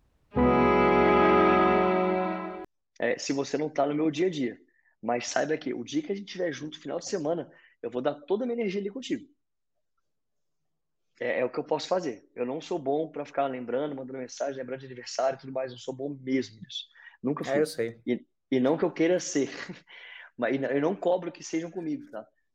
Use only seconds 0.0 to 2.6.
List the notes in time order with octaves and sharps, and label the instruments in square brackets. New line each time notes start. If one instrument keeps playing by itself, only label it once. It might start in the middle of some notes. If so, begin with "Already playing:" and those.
[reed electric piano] C#2 B3 B5 [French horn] F#3 [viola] G#3 E4 [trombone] G#4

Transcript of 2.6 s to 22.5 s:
é, se você não está no meu dia a dia. Mas saiba que o dia que a gente estiver junto, final de semana, eu vou dar toda a minha energia ali contigo. É, é o que eu posso fazer. Eu não sou bom para ficar lembrando, mandando mensagem, lembrando de aniversário e tudo mais. Eu sou bom mesmo nisso. Nunca é, fui. É, eu sei. E, e não que eu queira ser. mas eu não cobro que sejam comigo, tá?